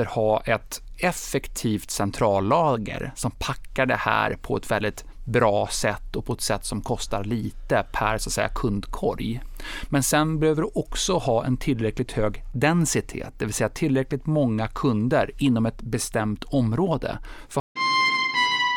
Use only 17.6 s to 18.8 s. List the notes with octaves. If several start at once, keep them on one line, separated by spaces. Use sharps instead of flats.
C6
B5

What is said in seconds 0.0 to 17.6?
ha ett effektivt centrallager som packar det här på ett väldigt bra sätt och på ett sätt som kostar lite per så att säga, kundkorg. Men sen behöver du också ha en tillräckligt hög densitet, det vill säga tillräckligt många kunder inom ett bestämt område. För